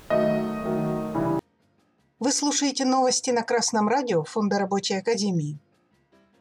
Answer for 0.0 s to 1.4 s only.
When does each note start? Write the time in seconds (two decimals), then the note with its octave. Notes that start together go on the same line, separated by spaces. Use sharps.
0.10 D#3 F#3 A3 D#5
0.63 D#3 F#3 A3
1.14 C#3 E3 G3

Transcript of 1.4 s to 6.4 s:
Вы слушаете новости на Красном радио Фонда Рабочей Академии.